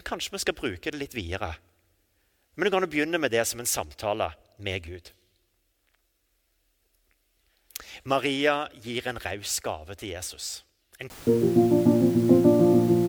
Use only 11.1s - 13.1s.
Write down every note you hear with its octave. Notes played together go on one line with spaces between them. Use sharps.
A#2 A#4
F3 G4
A#2 F4
F3 D4
A#2 D4
F3 C4
A#2
F3 C4
A#2 D4
F3
A#2
F3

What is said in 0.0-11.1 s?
kanskje vi skal bruke det litt videre. Men du kan begynne med det som en samtale med Gud. Maria gir en raus gave til Jesus. En